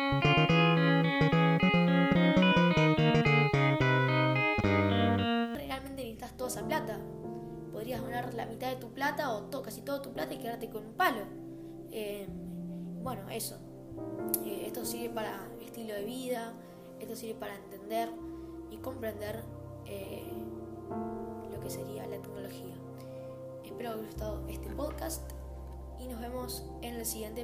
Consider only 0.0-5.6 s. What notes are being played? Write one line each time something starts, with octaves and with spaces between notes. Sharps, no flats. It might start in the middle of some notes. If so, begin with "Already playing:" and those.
Already playing: C#4
C#3
D3 F4
D#3
E3 G#4
C#4
C#4
D#3
E3 G#4
F#3 G#4
F3
C#4
F#3
F3 D#4
F#3
B4
F3
D#4
D#3
D#3 A#3
D#3
D3 G#4
C#3 D#4
C3 B4
D#4
G#4
G#2
G2 D#4
A#3
A#3